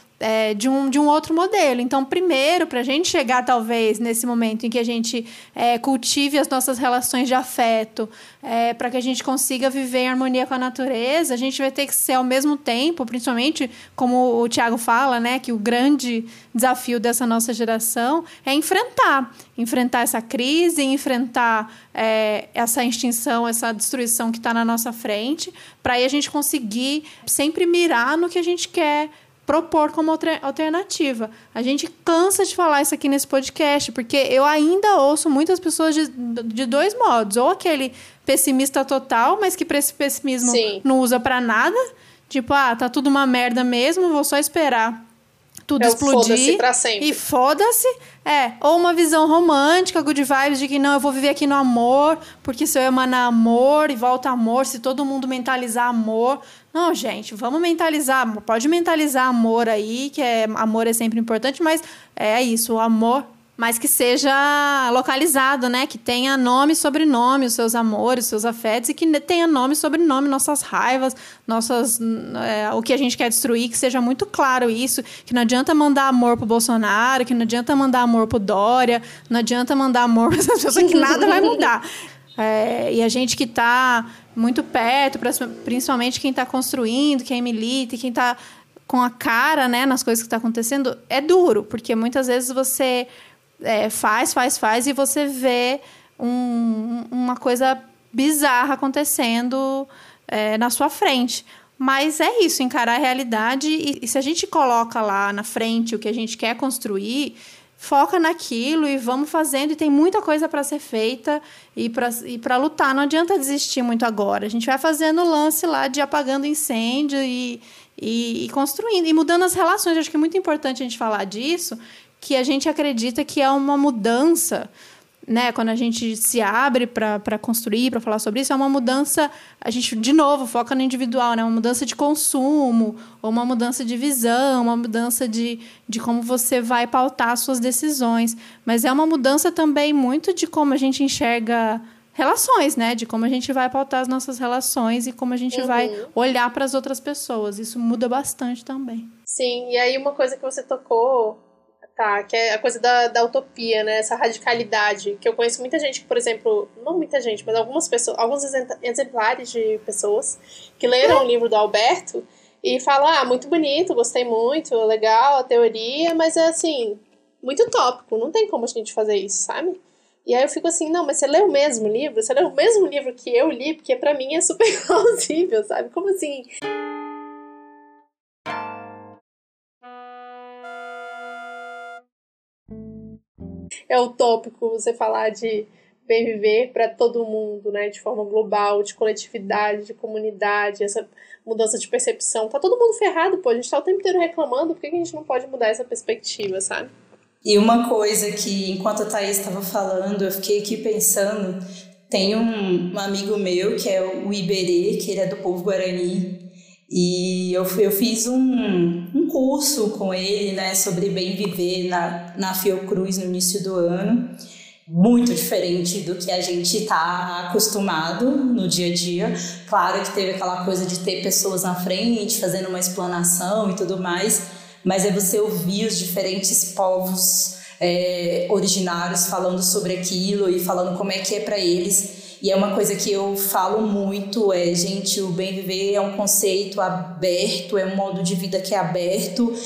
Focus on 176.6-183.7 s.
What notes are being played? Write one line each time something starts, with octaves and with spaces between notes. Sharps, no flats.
D4 G#4
G#2 A#3 F5 A5
B3
F5
G#1 A3
A1 F2 G3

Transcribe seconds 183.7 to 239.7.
é utópico você falar de bem viver para todo mundo, né, de forma global, de coletividade, de comunidade, essa mudança de percepção. Tá todo mundo ferrado, pô, a gente tá o tempo inteiro reclamando, por que a gente não pode mudar essa perspectiva, sabe? E uma coisa que, enquanto a Thaís estava falando, eu fiquei aqui pensando, tem um, um amigo meu que é o Iberê, que ele é do povo Guarani, e eu, eu fiz um, um curso com ele, né, sobre bem viver na, na Fiocruz no início do ano muito diferente do que a gente está acostumado no dia a dia. Claro que teve aquela coisa de ter pessoas na frente fazendo uma explanação e tudo mais, mas é você ouvir os diferentes povos é, originários falando sobre aquilo e falando como é que é para eles. E é uma coisa que eu falo muito, é, gente, o bem viver é um conceito aberto, é um modo de vida que é aberto.